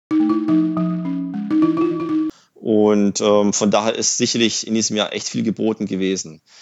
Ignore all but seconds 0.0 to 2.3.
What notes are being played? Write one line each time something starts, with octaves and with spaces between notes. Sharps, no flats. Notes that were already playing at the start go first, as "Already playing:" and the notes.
D#4
A3
E4
F3 D#4
F3
C#4
G#3
D#4
E3 E4
E4
F4
E3
E4
D#4